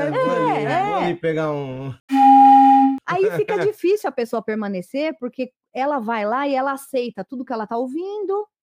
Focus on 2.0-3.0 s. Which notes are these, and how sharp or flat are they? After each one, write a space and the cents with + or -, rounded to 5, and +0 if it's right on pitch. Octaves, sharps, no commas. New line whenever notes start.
C#4 -45